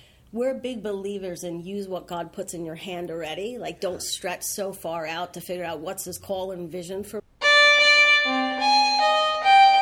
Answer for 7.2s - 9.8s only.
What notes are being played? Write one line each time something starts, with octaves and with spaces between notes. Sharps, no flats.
D5
D5
C4
G#5
D#5
G5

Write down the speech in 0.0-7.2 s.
we're big believers in use what God puts in your hand already. Like, don't stretch so far out to figure out what's His call and vision for